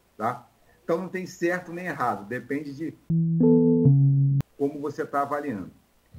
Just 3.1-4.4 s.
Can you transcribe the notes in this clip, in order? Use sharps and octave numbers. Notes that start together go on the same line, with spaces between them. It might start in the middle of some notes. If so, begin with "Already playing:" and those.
Already playing: E3
B3 A4
C#3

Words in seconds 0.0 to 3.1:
Tá? Então não tem certo nem errado, depende de